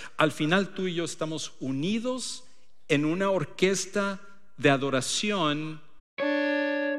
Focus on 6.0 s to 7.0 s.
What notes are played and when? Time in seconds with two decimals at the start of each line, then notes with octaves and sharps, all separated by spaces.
6.20 D4 C#5